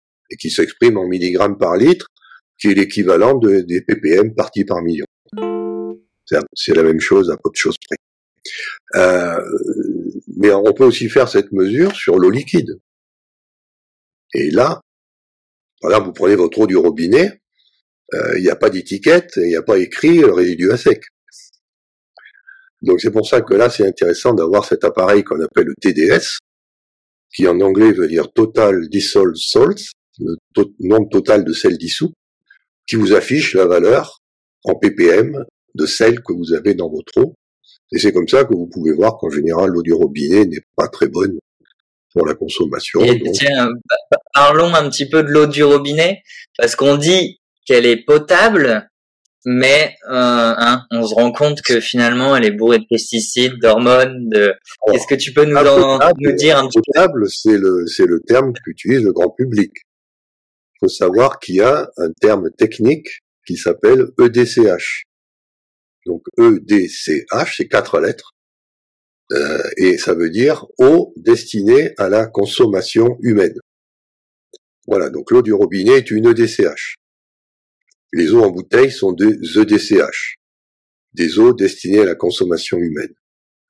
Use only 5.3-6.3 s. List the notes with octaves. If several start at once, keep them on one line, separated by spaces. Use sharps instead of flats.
G#3 F4 A4